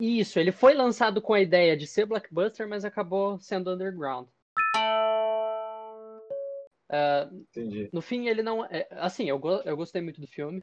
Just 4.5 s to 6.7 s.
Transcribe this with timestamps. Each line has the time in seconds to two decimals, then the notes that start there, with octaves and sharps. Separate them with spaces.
4.57 E6 A6 D#7
4.74 A3 A5 D7 F#7
6.30 C#5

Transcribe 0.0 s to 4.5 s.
Isso, ele foi lançado com a ideia de ser blockbuster, mas acabou sendo underground.